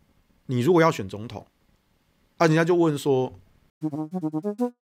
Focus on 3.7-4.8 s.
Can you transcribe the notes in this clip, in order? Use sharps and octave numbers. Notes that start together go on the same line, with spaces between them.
D#3
C#3
D#3
F#3
D#3
D#3
G#3
B3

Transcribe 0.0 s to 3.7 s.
你如果要选总统，啊，人家就问说，